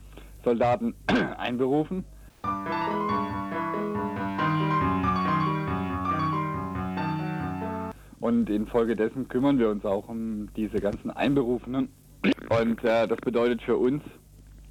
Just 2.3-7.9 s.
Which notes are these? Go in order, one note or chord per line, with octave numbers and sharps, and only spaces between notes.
G2 D6
E3
A5
A#5
G#3 B5
C6
G2 C#6
G2
E3
G#3
G2
G2
D#3 C6
G3
C6
F#2
F#2 D6
C#6
D#3 C6
C#6
G3
F#2
F#2
D6
D#3
C#6
G3 C6
F#2
F#2
D#3 A5
F#3
F#2
A3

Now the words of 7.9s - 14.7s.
und infolgedessen kümmern wir uns auch um diese ganzen Einberufenen und äh, das bedeutet für uns,